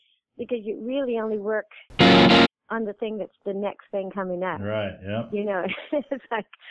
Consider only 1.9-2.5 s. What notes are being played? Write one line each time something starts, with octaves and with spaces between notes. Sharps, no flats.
F#3 A#3 C#4 F4
A#3 C#4 F4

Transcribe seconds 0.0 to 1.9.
Because you really only work